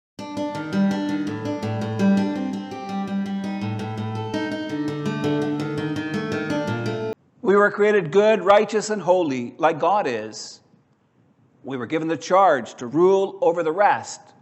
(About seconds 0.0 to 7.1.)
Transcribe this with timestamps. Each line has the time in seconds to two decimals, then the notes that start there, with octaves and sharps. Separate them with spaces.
0.19 D4
0.37 D4
0.55 D#3
0.73 G3
0.91 D4
1.09 D#3
1.27 A2
1.45 D4
1.63 A2
1.81 A2
1.99 G3
2.17 D4
2.35 C4
2.53 C4
2.71 G4
2.89 G3
3.07 G3
3.26 G3
3.44 D#4
3.61 A2
3.79 A2
3.98 A2
4.15 A4
4.34 D#4
4.51 D#4
4.69 D3
4.88 D3
5.06 A3
5.24 D3
5.42 D3
5.60 D#3
5.78 D#3
5.96 D#3
6.14 A3
6.32 D#3
6.50 D4
6.67 A#2
6.86 A3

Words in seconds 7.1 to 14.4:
We were created good, righteous, and holy, like God is. We were given the charge to rule over the rest